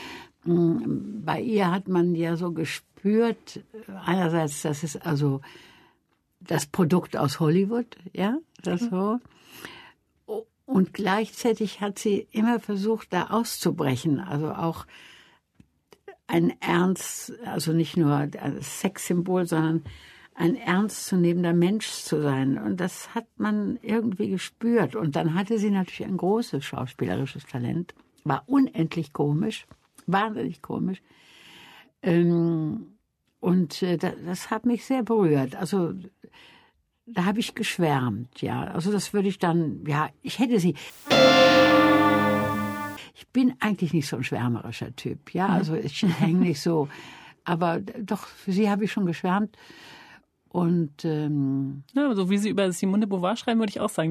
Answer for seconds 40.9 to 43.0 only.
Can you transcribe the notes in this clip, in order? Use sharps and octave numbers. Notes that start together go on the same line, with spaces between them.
D2 G#2 C4 D4 E5 F5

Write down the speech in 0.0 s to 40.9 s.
Mm, bei ihr hat man ja so gespürt, einerseits, das ist also das Produkt aus Hollywood, ja, das so. Und gleichzeitig hat sie immer versucht, da auszubrechen, also auch ein ernst, also nicht nur ein Sexsymbol, sondern ein ernstzunehmender Mensch zu sein. Und das hat man irgendwie gespürt. Und dann hatte sie natürlich ein großes schauspielerisches Talent, war unendlich komisch, wahnsinnig komisch. Ähm, und äh, das hat mich sehr berührt. Also da habe ich geschwärmt, ja. Also das würde ich dann, ja, ich hätte sie,